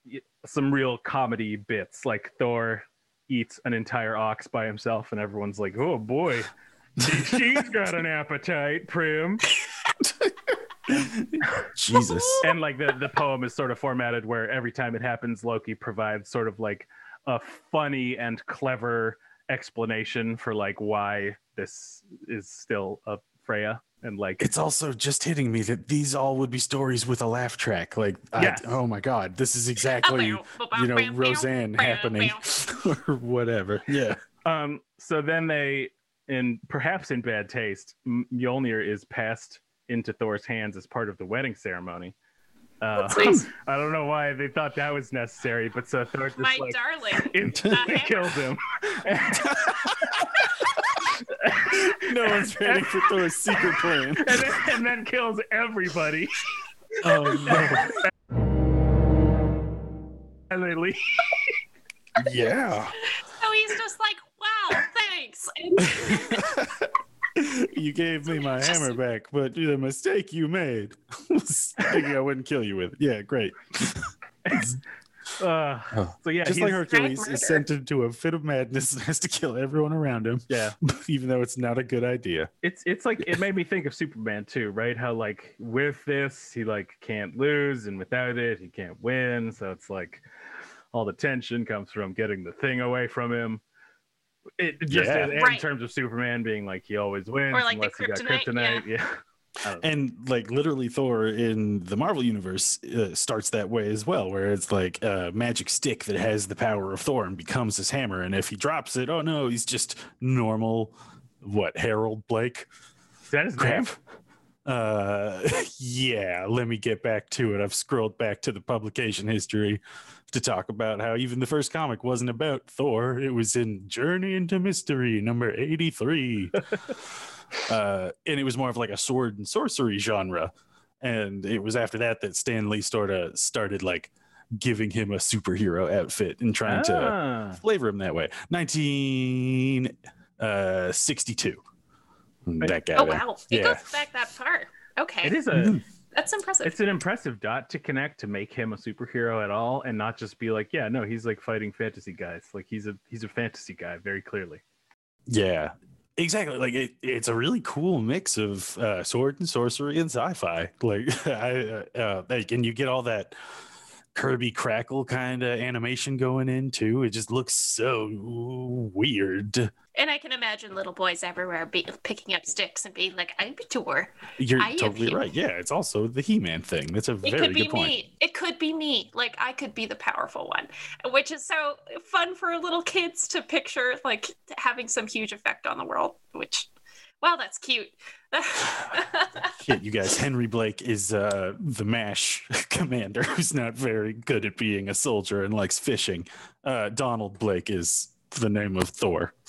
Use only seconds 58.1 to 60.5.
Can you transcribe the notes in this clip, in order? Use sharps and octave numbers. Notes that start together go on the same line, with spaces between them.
C2 A2 D#3 E3 G3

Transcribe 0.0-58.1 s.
some real comedy bits, like Thor eats an entire ox by himself, and everyone's like, "Oh boy, she's got an appetite, Thrym." Jesus. and like the the poem is sort of formatted where every time it happens loki provides sort of like a funny and clever explanation for like why this is still a freya and like It's also just hitting me that these all would be stories with a laugh track. Like, I- oh my God, this is exactly, you know, Roseanne happening or whatever. Yeah. um so then they in perhaps in bad taste M- mjolnir is passed into thor's hands as part of the wedding ceremony uh, nice. I don't know why they thought that was necessary, but so Thor just My like darling. instantly Uh-huh. kills him. No one's ready for Thor's secret plan. and then, and then kills everybody Oh no.